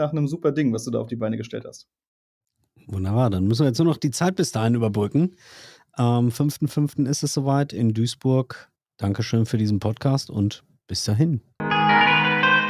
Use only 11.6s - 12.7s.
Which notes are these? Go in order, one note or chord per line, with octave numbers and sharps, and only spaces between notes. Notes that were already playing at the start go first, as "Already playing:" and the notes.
Already playing: D#3 G#3 B3
G#4
D#3 G#3 B3 A#4
A#4
B4
B4
C5